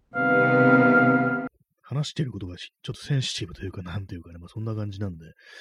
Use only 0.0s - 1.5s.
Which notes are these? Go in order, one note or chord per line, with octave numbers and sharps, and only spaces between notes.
C3 D#3 G3 B3 B4 F5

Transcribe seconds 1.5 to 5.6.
話してることがちょっとセンシティブというか、なんていうかね、まあそんな感じなんで、